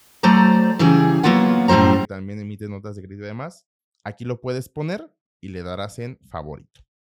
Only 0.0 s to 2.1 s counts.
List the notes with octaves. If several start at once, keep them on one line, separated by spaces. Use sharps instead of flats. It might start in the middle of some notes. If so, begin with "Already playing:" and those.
F#3 A3 C5 D5 A#5
C#3 E3 G3 G#4
F#3 G#3 A#3 B3 F4 F#5
F#2 A2 G3 C5 A#5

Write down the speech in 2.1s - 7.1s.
también emite notas de crédito y demás, aquí lo puedes poner y le darás en favorito.